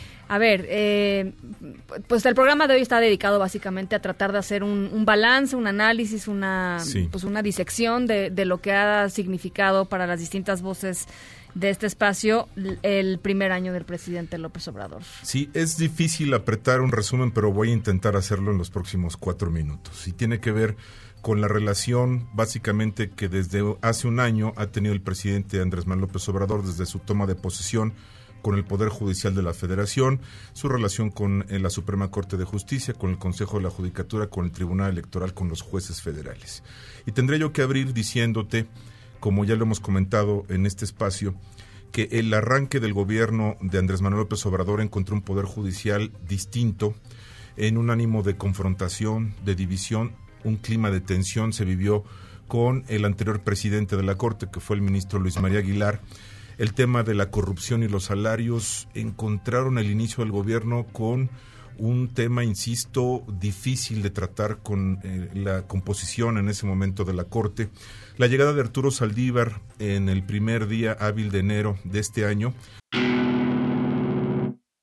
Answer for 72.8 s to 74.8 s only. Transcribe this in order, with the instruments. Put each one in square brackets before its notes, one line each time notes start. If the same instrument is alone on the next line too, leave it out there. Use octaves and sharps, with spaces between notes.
[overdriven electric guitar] C#2 B2